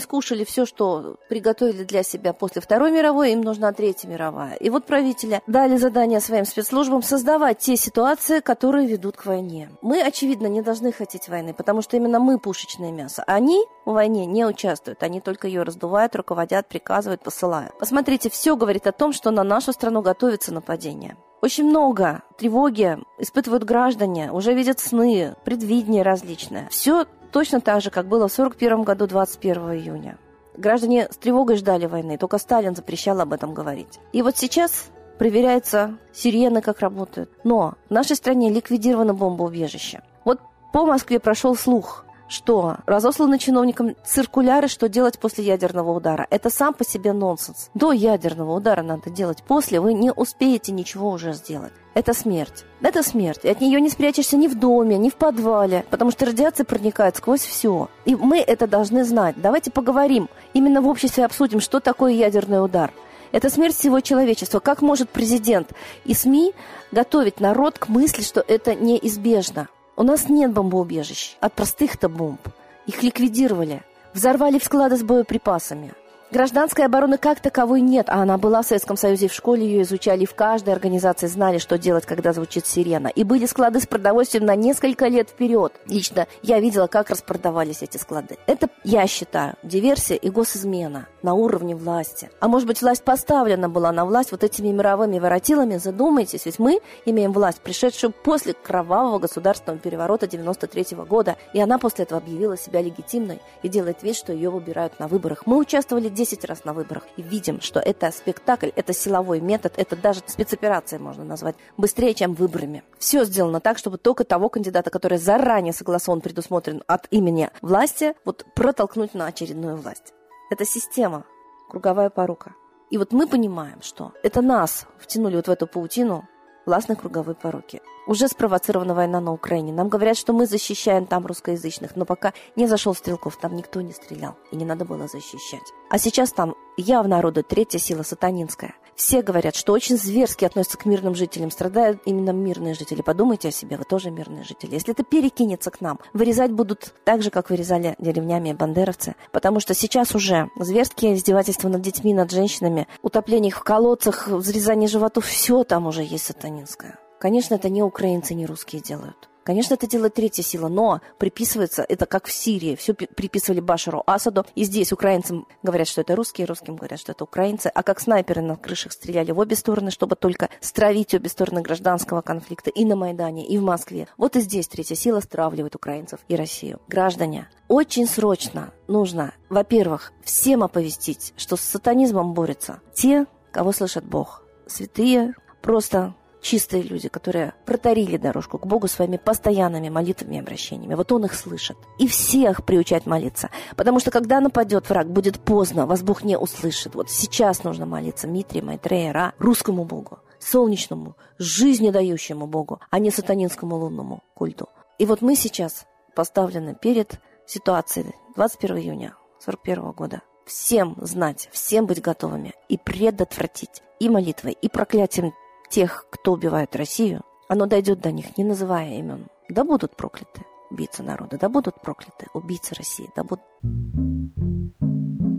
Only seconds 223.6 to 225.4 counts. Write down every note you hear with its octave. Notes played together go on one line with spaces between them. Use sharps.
B1 A#2
D#2 C4
F#1 F3
D3 G#3 B3 C4
F3 G#3 C4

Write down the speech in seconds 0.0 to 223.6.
скушали все, что приготовили для себя после Второй мировой, им нужна Третья мировая. И вот правители дали задание своим спецслужбам создавать те ситуации, которые ведут к войне. Мы, очевидно, не должны хотеть войны, потому что именно мы пушечное мясо. Они в войне не участвуют, они только ее раздувают, руководят, приказывают, посылают. Посмотрите, все говорит о том, что на нашу страну готовится нападение. Очень много тревоги испытывают граждане, уже видят сны, предвидения различные. Все точно так же, как было в 1941 году 21 июня. Граждане с тревогой ждали войны, только Сталин запрещал об этом говорить. И вот сейчас проверяется сирены, как работают. Но в нашей стране ликвидировано бомбоубежище. Вот по Москве прошел слух, что разосланы чиновникам циркуляры, что делать после ядерного удара. Это сам по себе нонсенс. До ядерного удара надо делать. После вы не успеете ничего уже сделать. Это смерть. Это смерть. И от нее не спрячешься ни в доме, ни в подвале, потому что радиация проникает сквозь все. И мы это должны знать. Давайте поговорим. Именно в обществе обсудим, что такое ядерный удар. Это смерть всего человечества. Как может президент и СМИ готовить народ к мысли, что это неизбежно? У нас нет бомбоубежищ от простых-то бомб. Их ликвидировали. Взорвали в склады с боеприпасами. Гражданской обороны как таковой нет, а она была в Советском Союзе, в школе ее изучали, в каждой организации знали, что делать, когда звучит сирена. И были склады с продовольствием на несколько лет вперед. Лично я видела, как распродавались эти склады. Это, я считаю, диверсия и госизмена. На уровне власти. А может быть, власть поставлена была на власть вот этими мировыми воротилами? Задумайтесь, ведь мы имеем власть, пришедшую после кровавого государственного переворота 93 -го года, и она после этого объявила себя легитимной и делает вид, что ее выбирают на выборах. Мы участвовали 10 раз на выборах и видим, что это спектакль, это силовой метод, это даже спецоперация можно назвать, быстрее, чем выборами. Все сделано так, чтобы только того кандидата, который заранее согласован, предусмотрен от имени власти, вот протолкнуть на очередную власть. Это система, круговая порука. И вот мы понимаем, что это нас втянули вот в эту паутину властной круговой поруки. Уже спровоцирована война на Украине. Нам говорят, что мы защищаем там русскоязычных, но пока не зашел Стрелков, там никто не стрелял, и не надо было защищать. А сейчас там явно орудует третья сила сатанинская. Все говорят, что очень зверски относятся к мирным жителям. Страдают именно мирные жители. Подумайте о себе, вы тоже мирные жители. Если это перекинется к нам, вырезать будут так же, как вырезали деревнями бандеровцы. Потому что сейчас уже зверские издевательства над детьми, над женщинами, утопление их в колодцах, взрезание животов, все там уже есть сатанинское. Конечно, это не украинцы, не русские делают. Конечно, это делает третья сила, но приписывается это как в Сирии. Все приписывали Башару Асаду. И здесь украинцам говорят, что это русские, русским говорят, что это украинцы. А как снайперы на крышах стреляли в обе стороны, чтобы только стравить обе стороны гражданского конфликта и на Майдане, и в Москве. Вот и здесь третья сила стравливает украинцев и Россию. Граждане, очень срочно нужно, во-первых, всем оповестить, что с сатанизмом борются те, кого слышит Бог. Святые, просто чистые люди, которые протарили дорожку к Богу своими постоянными молитвами и обращениями. Вот Он их слышит. И всех приучать молиться. Потому что когда нападет враг, будет поздно, вас Бог не услышит. Вот сейчас нужно молиться Митри, Майтрея, Ра, русскому Богу, солнечному, жизнедающему Богу, а не сатанинскому лунному культу. И вот мы сейчас поставлены перед ситуацией 21 июня 41 года. Всем знать, всем быть готовыми и предотвратить и молитвой, и проклятием тех, кто убивает Россию, оно дойдет до них, не называя имен. Да будут прокляты убийцы народа, да будут прокляты убийцы России, да будет